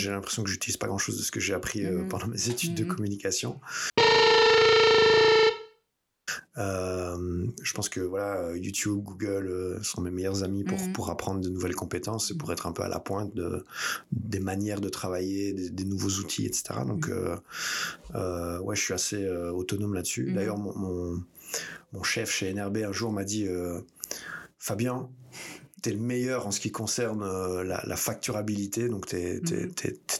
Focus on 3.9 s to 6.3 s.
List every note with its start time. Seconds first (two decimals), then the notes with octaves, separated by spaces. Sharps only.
3.98 A4 A#4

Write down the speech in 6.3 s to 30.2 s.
Euh, je pense que voilà, YouTube, Google euh, sont mes meilleurs amis pour, pour apprendre de nouvelles compétences et pour être un peu à la pointe de, des manières de travailler, des, des nouveaux outils, etc. Donc, euh, euh, ouais, je suis assez euh, autonome là-dessus. Mhm. D'ailleurs, mon, mon, mon, chef chez NRB un jour m'a dit, Fabien, t'es le meilleur en ce qui concerne euh, la, la, facturabilité, donc t'es es, es,